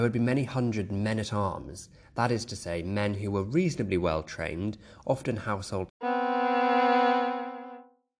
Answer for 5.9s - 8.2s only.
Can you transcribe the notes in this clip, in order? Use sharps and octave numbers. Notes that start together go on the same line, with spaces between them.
B3 C4